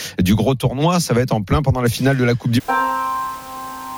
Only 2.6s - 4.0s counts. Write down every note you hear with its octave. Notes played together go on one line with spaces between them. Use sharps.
C4 G5 A5 A#5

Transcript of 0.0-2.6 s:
du gros tournoi, ça va être en plein pendant la finale de la Coupe du